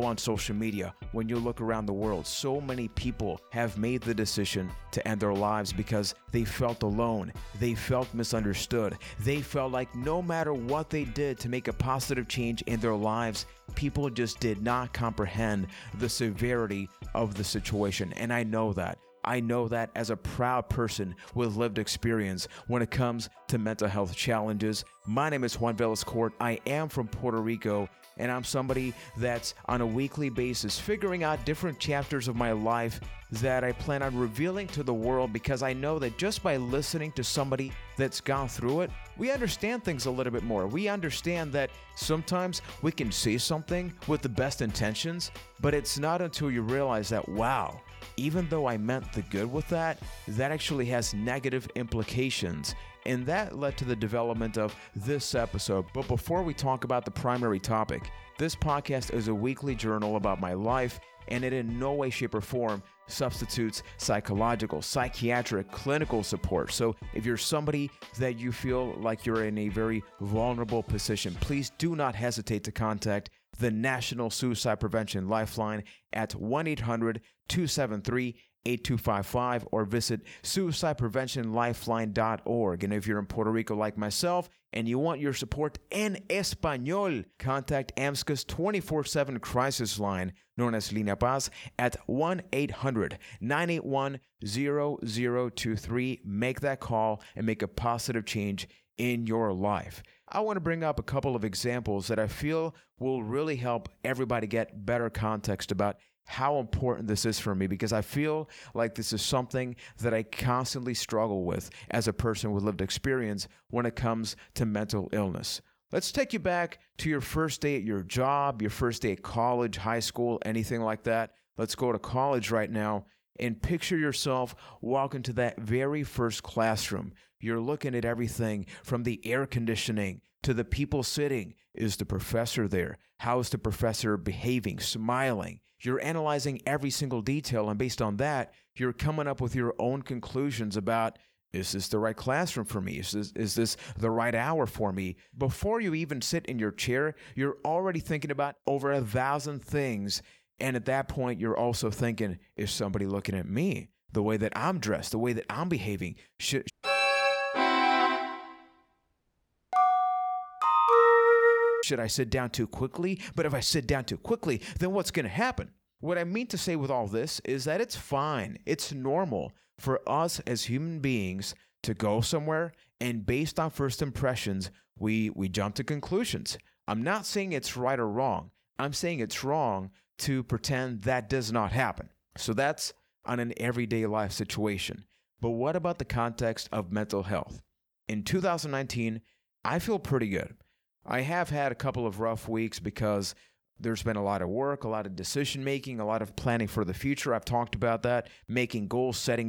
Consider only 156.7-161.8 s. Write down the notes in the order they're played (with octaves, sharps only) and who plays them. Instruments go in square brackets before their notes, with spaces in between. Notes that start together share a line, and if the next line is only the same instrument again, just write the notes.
[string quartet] C#5 G5 E6
C4 E4 F#4
[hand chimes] F#5 D6
A#5 C6 D#6
[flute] A#4 [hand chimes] D6 E6